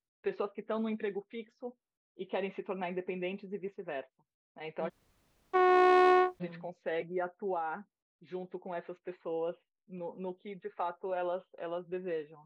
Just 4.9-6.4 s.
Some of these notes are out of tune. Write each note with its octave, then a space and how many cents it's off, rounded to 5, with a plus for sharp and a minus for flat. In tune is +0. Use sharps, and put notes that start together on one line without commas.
F#4 -20